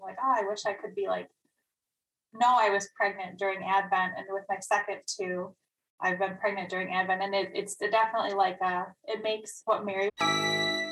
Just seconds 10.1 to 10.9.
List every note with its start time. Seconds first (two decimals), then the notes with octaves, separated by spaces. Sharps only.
10.21 G#1 E5 G#5 D6 B6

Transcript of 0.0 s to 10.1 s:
like, oh, I wish I could be like. No, I was pregnant during Advent, and with my second two, I've been pregnant during Advent, and it, it's definitely like uh it makes what Mary